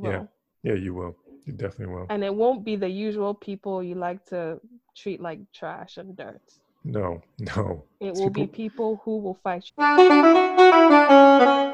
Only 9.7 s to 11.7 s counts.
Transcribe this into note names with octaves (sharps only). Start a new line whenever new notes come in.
D4
F#4
D4
E4
F#4
F#4
E4
D4
C#4
B3
C#4